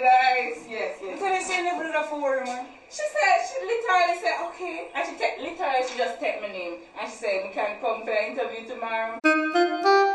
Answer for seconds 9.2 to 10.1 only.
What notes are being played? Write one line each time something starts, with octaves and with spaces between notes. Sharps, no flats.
D#4
F4
G4